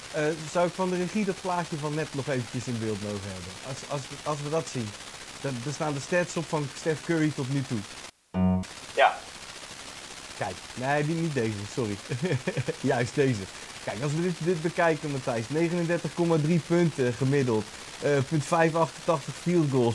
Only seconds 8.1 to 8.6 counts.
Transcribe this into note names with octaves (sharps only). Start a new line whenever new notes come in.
F#2